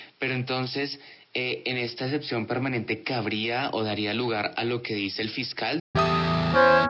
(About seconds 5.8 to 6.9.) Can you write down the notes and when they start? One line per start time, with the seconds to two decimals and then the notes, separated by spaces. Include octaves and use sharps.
5.95 E2 G4 A4 E5 D#6
6.54 B3 C#4 E4 C5